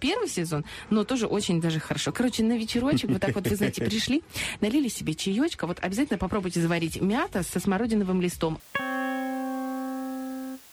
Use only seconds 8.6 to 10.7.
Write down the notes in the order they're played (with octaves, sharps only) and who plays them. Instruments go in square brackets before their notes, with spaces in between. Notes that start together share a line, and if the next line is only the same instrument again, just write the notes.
[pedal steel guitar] C4 C#5